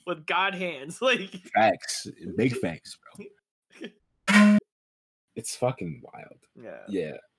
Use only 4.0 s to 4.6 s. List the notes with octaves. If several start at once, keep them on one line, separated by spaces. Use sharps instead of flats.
G3
G#3